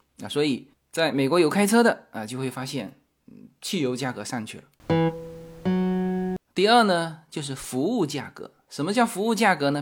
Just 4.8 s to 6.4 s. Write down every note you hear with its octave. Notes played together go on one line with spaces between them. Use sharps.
E3
F#3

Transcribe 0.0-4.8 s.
啊！所以在美国有开车的啊，就会发现，汽油价格上去了。